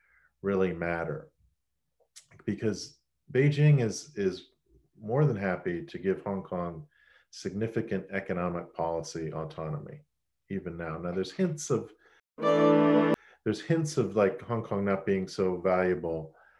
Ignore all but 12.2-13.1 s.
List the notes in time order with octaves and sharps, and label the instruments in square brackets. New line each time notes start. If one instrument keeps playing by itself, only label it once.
[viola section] E3 A3 D4 D5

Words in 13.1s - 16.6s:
there's hints of like Hong Kong not being so valuable.